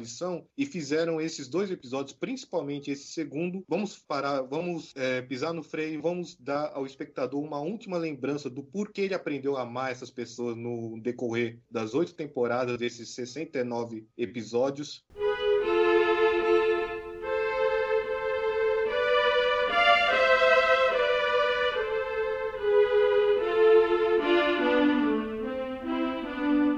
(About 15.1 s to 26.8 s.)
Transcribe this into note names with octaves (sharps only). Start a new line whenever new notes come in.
G#4 B4
F4 A4
F4 A4
A4 C5
A4 C5
B4 D5
D5 F5
C5 E5
B4 D5
A4 C5
G#4 B4
F4 A4
D4 F4
B3 D4
A3
C4
C4 E4
B3 D4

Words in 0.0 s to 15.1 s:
lição e fizeram esses dois episódios, principalmente esse segundo. Vamos parar, vamos é, pisar no freio, vamos dar ao espectador uma última lembrança do porquê ele aprendeu a amar essas pessoas no decorrer das oito temporadas desses 69 episódios